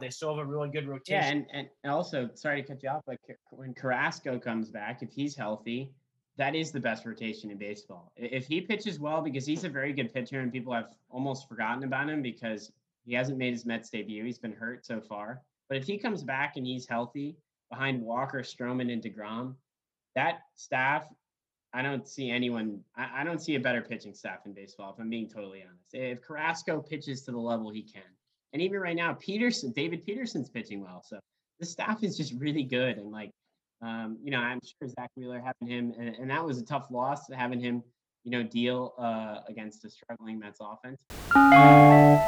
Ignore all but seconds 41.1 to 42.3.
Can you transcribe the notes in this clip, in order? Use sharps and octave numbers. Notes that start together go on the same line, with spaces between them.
C#4 F6
D3 F5 G#5 C#6
E5 A5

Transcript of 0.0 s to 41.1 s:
They still have a really good rotation. Yeah, and, and also, sorry to cut you off, but when Carrasco comes back, if he's healthy, that is the best rotation in baseball. If he pitches well, because he's a very good pitcher and people have almost forgotten about him because he hasn't made his Mets debut. He's been hurt so far. But if he comes back and he's healthy behind Walker, Stroman, and DeGrom, that staff, I don't see anyone, I, I don't see a better pitching staff in baseball, if I'm being totally honest. If Carrasco pitches to the level he can, and even right now, Peterson, David Peterson's pitching well. So the staff is just really good. And like, um, you know, I'm sure Zack Wheeler having him, and, and that was a tough loss having him, you know, deal uh, against a struggling Mets offense.